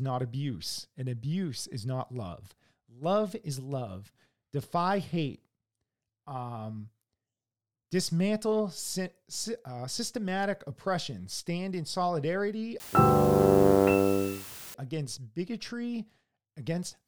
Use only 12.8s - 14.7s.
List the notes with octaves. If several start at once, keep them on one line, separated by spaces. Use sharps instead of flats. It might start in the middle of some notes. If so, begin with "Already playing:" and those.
D2 G2 G4 E6
E7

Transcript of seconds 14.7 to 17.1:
against bigotry, against